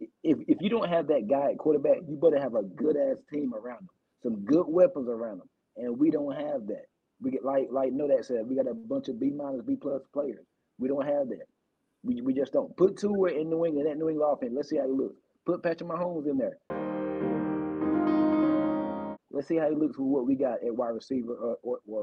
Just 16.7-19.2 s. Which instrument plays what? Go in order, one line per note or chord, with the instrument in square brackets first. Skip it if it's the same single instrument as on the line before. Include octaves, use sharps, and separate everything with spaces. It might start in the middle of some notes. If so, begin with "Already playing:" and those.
Already playing: [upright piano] D#2 D#3 G3 A#3 C5
D#2 D#3 G3 A#3
F2 D#3 G#3 D#4
F4
D#4
D#4
F2 D#3 G#3 C#4